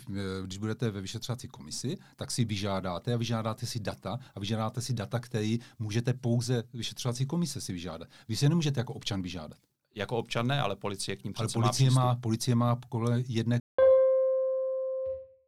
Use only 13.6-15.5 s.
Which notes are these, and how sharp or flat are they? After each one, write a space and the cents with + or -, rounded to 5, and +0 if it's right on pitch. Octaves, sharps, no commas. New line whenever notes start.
C5 +5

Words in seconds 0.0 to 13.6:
eh, když budete ve vyšetřovací komisi, tak si vyžádáte a vyžádáte si data a vyžádáte si data, které můžete pouze vyšetřovací komise si vyžádat. Vy si nemůžete jako občan vyžádat. Jako občan ne, ale policie k ním ale policie má, má, policie má jedné